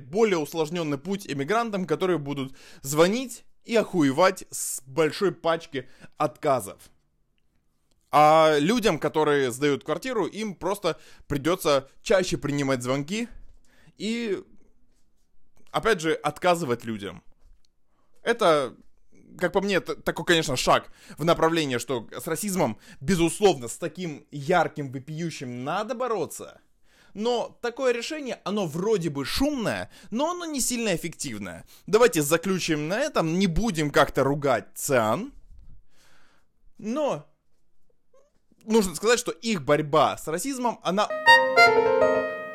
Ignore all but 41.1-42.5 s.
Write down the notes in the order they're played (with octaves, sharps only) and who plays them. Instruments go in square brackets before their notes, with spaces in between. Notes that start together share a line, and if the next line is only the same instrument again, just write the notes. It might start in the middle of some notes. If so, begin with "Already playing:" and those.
Already playing: [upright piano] D#5
[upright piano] C5 [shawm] A#5
[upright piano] A#4 [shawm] F5
[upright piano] A4
A#4
C5
D#5
D#5